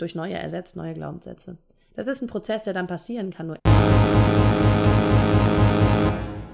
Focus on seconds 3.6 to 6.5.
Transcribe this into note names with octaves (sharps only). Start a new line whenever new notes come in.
A1 G#2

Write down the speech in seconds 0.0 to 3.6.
durch neue ersetzt, neue Glaubenssätze. Das ist ein Prozess, der dann passieren kann. Nur